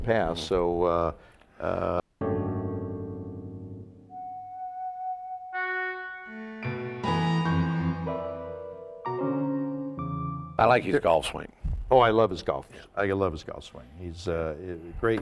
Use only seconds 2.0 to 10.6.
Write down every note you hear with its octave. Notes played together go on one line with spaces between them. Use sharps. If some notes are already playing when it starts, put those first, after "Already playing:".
G#1 F#2 D3 A3 G4 C#5
F#5
F#4
A3
B2 D7
E3 A3 B3 G#5 A#5 B5
F2 E3 C#6 G6
A#4 B4 D5 E5
B2 F#4 A#5 D6
D3 C#4 C5
E2 C#3 D6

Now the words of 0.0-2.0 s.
past. So uh, uh,